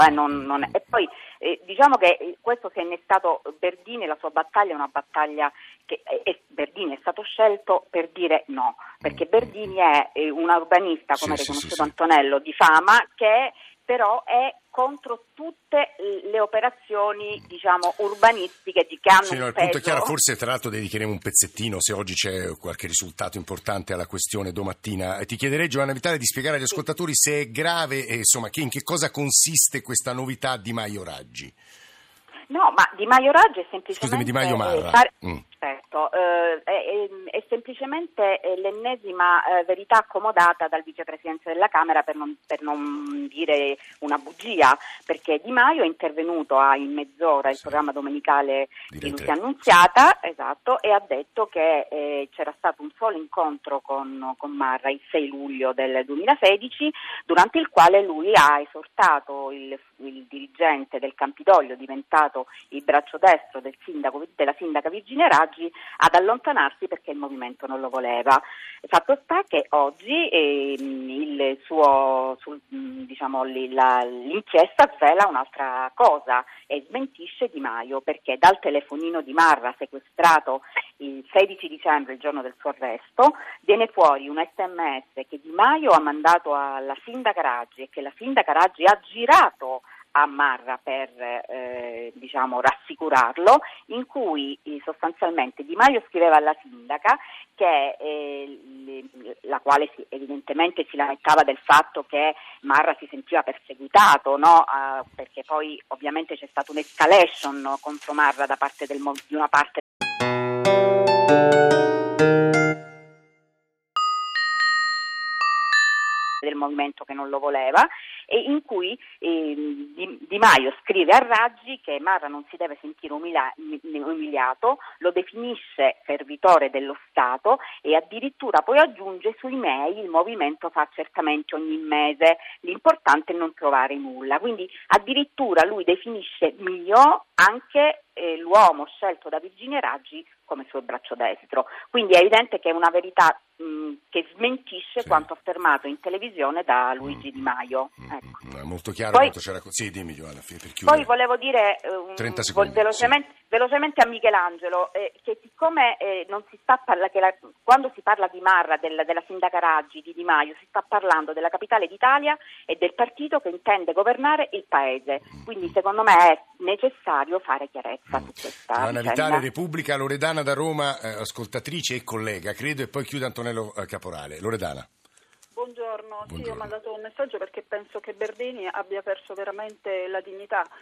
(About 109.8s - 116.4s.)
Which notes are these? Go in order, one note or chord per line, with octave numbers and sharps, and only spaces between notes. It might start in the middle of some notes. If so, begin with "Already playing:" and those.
G#5
B2
G3
A5
D3
F#5
D#4
D#3
F5
D#6
A#6
A#6
D6
A6